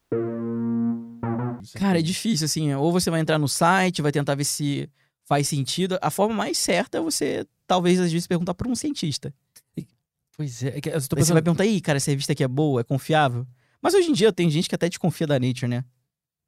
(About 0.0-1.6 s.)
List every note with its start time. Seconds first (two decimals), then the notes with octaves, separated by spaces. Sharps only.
0.12 A#2
1.23 A#2
1.39 B2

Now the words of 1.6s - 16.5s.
isso Cara, é difícil, assim. Ou você vai entrar no site, vai tentar ver se faz sentido. A forma mais certa é você, talvez, às vezes, perguntar pra um cientista. Pois é, é que eu tô Aí você pensando... vai perguntar, aí, cara, essa revista aqui é boa, é confiável? Mas hoje em dia tem gente que até desconfia da Nature, né?